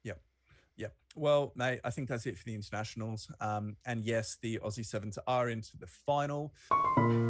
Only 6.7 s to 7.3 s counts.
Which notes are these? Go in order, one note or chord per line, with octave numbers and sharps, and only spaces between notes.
C#6
C6
A#2 B5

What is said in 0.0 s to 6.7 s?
Yep. Well, mate, I think that's it for the internationals. Um, and yes, the Aussie Sevens are into the final.